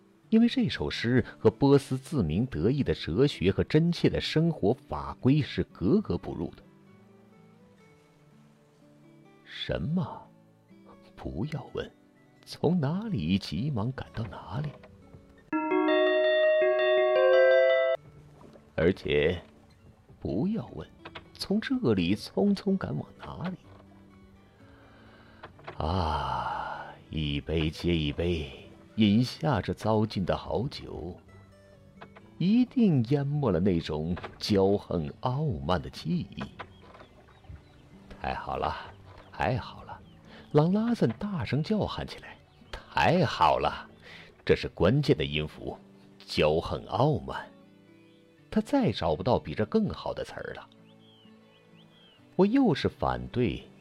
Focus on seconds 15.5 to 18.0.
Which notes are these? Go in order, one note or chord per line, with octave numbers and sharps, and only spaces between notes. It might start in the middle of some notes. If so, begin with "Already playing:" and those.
D#4
F#4
D#5
D#5
D#5
D#5
F#4
D#5
F#4
C5
E5
E5
E5